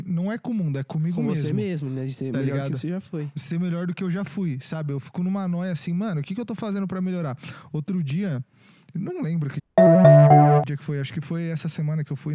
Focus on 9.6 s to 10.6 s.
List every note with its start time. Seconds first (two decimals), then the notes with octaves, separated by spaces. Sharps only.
9.78 F#3 E5
9.87 E3
9.95 F#3
10.04 D3 E5
10.30 D3 F#5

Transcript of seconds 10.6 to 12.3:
dia que foi. Acho que foi essa semana que eu fui